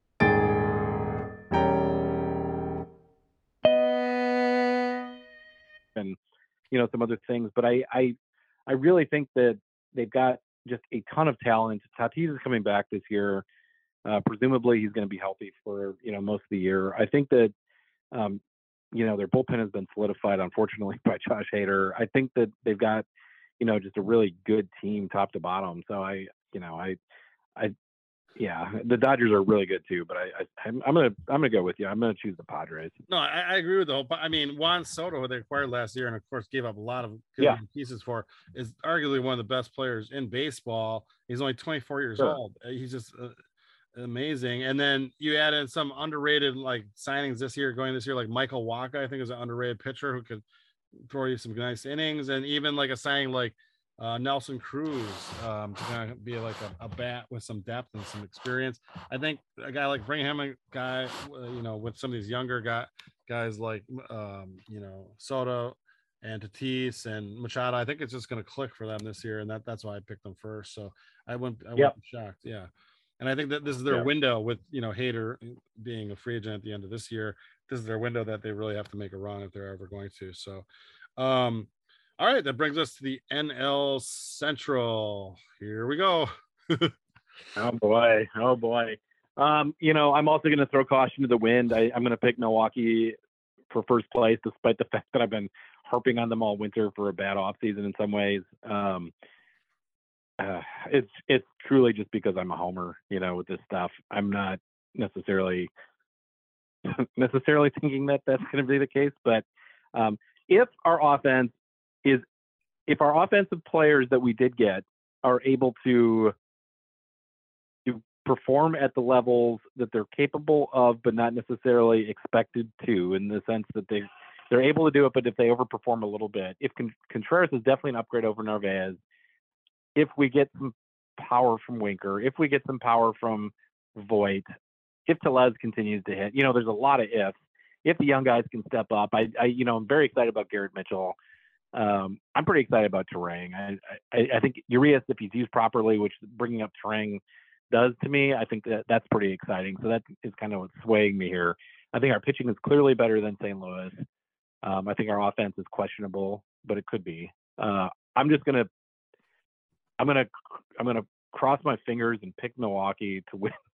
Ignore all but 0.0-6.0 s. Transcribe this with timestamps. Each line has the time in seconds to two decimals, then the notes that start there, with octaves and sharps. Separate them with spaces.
0.20 D#1 G#2 G#4 G5 A6 D7
1.51 E1 G3 C#4 G5 A#5
3.65 B3 D#5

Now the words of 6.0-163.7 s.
and you know some other things, but I I I really think that they've got just a ton of talent. Tatis is coming back this year. Uh, presumably, he's going to be healthy for you know most of the year. I think that um, you know their bullpen has been solidified, unfortunately, by Josh Hader. I think that they've got you know, just a really good team top to bottom. So I, you know, I, I, yeah, the Dodgers are really good too. But I, I I'm, I'm gonna, I'm gonna go with you. I'm gonna choose the Padres. No, I, I agree with the whole. I mean, Juan Soto, who they acquired last year, and of course gave up a lot of good Yeah. pieces for, is arguably one of the best players in baseball. He's only 24 years Sure. old. Uh, He's just uh, amazing. And then you add in some underrated like signings this year, going this year, like Michael Wacha, I think is an underrated pitcher who could throw you some nice innings, and even like a signing like uh, Nelson Cruz um, to kind of be like a, a bat with some depth and some experience. I think a guy like bring him a guy, uh, you know, with some of these younger guy, guys like um, you know Soto and Tatis and Machado. I think it's just going to click for them this year, and that that's why I picked them first. So I went I yep. went shocked. Yeah, and I think that this is their window with you know Hader being a free agent at the end of this year. This is their window that they really have to make a run if they're ever going to. So, um, all right, that brings us to the NL Central. Here we go. oh boy, oh boy. Um, you know, I'm also going to throw caution to the wind. I, I'm going to pick Milwaukee for first place, despite the fact that I've been harping on them all winter for a bad offseason in some ways. Um, uh, it's it's truly just because I'm a homer, you know, with this stuff. I'm not necessarily necessarily thinking that that's going to be the case, but um, if our offense is if our offensive players that we did get are able to to perform at the levels that they're capable of, but not necessarily expected to, in the sense that they they're able to do it, but if they overperform a little bit, if Contreras is definitely an upgrade over Narvaez, if we get some power from Winker, if we get some power from Voit, if Tellez continues to hit, you know, there's a lot of ifs. If the young guys can step up, I, I you know, I'm very excited about Garrett Mitchell. Um, I'm pretty excited about Turang. I, I, I think Urias, if he's used properly, which bringing up Turang does to me, I think that that's pretty exciting. So that is kind of what's swaying me here. I think our pitching is clearly better than St. Louis. Um, I think our offense is questionable, but it could be. Uh, I'm just gonna, I'm gonna, I'm gonna cross my fingers and pick Milwaukee to win